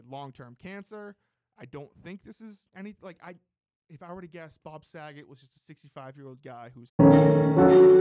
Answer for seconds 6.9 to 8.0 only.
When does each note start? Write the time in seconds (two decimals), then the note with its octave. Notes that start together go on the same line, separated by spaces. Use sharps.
6.99 D#3 A3 C#4
7.57 F#3 C#4 F#4 A4